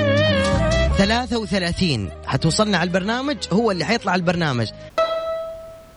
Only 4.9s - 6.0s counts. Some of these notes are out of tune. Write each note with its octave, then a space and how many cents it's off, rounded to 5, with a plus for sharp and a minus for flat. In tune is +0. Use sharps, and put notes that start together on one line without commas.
E5 -15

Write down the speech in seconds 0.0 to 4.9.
33 حتوصلنا على البرنامج هو اللي حيطلع على البرنامج.